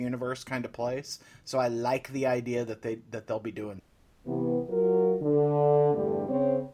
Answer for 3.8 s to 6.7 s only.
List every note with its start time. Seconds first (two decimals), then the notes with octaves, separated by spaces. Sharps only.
4.27 C3 E3 B3
4.70 F#3 F4 A#4
5.22 D3
5.94 E2 G2 D3 G3 A3 G4
6.29 C#3 C4 C5 C#5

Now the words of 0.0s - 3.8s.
universe kind of place, so I like the idea that they that they'll be doing